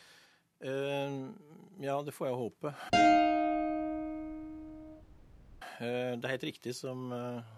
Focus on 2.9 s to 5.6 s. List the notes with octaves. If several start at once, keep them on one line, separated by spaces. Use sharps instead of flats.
D#4 F5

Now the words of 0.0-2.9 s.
Uh, ja, det får jeg håpe.